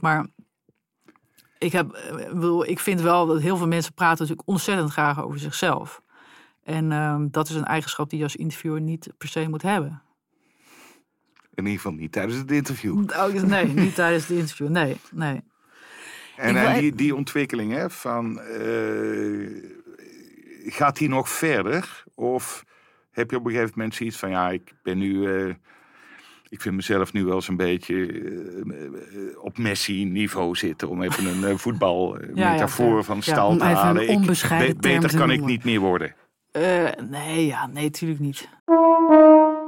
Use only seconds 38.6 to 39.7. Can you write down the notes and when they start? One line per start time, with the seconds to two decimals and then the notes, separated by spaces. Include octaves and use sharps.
38.70 E4
39.10 D#4